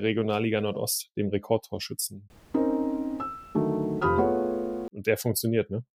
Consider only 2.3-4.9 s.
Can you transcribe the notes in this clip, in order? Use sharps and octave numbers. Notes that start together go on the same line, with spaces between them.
C4 C#4 D#4 A#4 C5
E6
D3 D#3 F#3 A3
F1 F3 G4 B5 D#6 F6
A3 B3 F4 G#4 C#5 F#5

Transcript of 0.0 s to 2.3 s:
Regionalliga Nordost, dem Rekordtorschützen.